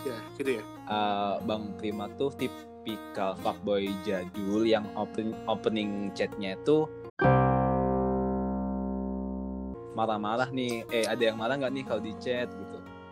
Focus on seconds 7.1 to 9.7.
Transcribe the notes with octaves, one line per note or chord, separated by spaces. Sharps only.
C2 G4 G6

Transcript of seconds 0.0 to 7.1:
Ya gitu ya. Eh, Bang Prima tuh tipikal fuckboy jadul yang open, opening chatnya itu